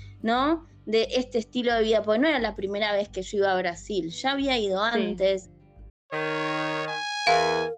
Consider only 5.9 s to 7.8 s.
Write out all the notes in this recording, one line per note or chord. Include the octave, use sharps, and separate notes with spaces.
D#3 C#5
G#5
E2 E3 A#4 F5